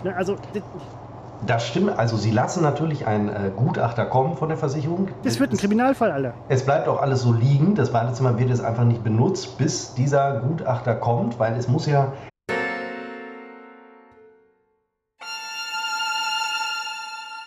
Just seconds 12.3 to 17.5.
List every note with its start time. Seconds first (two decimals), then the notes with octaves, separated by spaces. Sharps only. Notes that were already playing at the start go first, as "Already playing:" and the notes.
12.49 F#3 A#3 C4 A4
15.24 A5 F6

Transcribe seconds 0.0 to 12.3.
Ne? Also, das stimmt. Also Sie lassen natürlich einen äh, Gutachter kommen von der Versicherung. Das wird ein Kriminalfall, Alter. Es bleibt auch alles so liegen. Das Badezimmer wird jetzt einfach nicht benutzt, bis dieser Gutachter kommt, weil es muss ja,